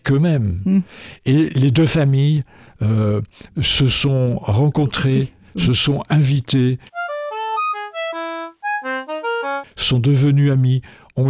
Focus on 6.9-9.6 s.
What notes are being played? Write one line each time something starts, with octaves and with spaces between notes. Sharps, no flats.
F5
D5
A4
D#6
G#4
E5
E4
G#5
C4
D#4
A#4
C#4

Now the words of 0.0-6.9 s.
qu'eux-mêmes. Mm. Et les deux familles euh, se sont rencontrées, se sont invitées,